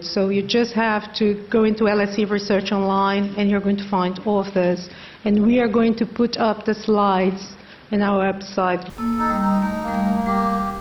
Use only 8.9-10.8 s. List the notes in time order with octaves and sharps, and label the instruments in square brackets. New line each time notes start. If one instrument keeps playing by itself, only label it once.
[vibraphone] A#3 [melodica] A4
[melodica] D#4
[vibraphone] G3
[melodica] D#4
[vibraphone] A3 [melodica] D#4
[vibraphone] G3 [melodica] A#3
[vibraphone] A3
[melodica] A#3
[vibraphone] G3 [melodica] G4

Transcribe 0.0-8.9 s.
So you just have to go into LSE Research Online and you're going to find all of this. And we are going to put up the slides in our website